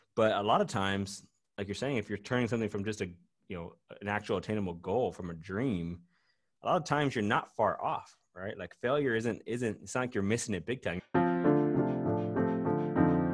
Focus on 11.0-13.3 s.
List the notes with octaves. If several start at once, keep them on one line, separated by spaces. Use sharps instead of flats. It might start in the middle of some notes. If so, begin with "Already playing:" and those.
F3 C4 F4
D3 A3 D4 F4
C3 F3 A3 D4 F4
A2 F3 A3 D4
F3 A3 C4 G4
D3 F3 A3
F2 D3 F3 C4 D#4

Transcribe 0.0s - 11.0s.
but a lot of times, like you're saying, if you're turning something from just a you know an actual attainable goal from a dream, a lot of times you're not far off, right? Like failure isn't isn't it's not like you're missing it big time.